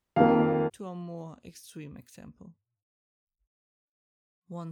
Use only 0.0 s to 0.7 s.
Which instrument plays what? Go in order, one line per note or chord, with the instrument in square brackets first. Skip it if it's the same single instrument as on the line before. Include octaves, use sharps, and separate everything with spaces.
[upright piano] F2 D#3 A#3 F5